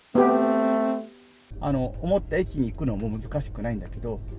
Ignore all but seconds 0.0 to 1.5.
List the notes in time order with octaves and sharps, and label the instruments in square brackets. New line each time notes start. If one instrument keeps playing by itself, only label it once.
[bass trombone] A3 [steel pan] B3 G4 [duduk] C4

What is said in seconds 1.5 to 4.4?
あの思った位置に行くのも難しくないんだけど